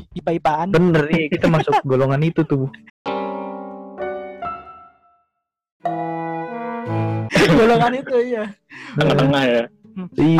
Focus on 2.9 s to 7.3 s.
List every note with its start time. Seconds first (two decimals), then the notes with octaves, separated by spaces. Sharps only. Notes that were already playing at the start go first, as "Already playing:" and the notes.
3.06 G3 C4 C#4 A#4
3.98 F#4 D5 F#5
4.42 F5 E6
5.85 E3 B4 F5
6.49 A#3
6.87 A2 E3